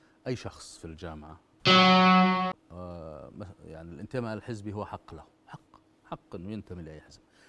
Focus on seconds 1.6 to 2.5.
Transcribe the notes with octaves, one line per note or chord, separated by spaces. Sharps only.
F#3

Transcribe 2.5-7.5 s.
آه يعني الانتماء الحزبي هو حق له. حق. حق أنه ينتمي لأي حزب.